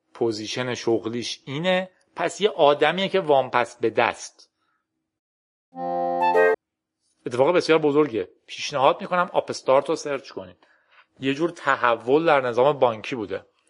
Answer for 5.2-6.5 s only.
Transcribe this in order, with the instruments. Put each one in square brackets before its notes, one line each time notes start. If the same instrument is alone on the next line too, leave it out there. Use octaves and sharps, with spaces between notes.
[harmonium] F3 C4
[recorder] A5
[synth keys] A4 F5 C#6 [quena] C5 [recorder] D#5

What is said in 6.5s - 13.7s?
اتفاق بسیار بزرگه. پیشنهاد می‌کنم آپستارت رو سرچ کنید. یه جور تحول در نظام بانکی بوده.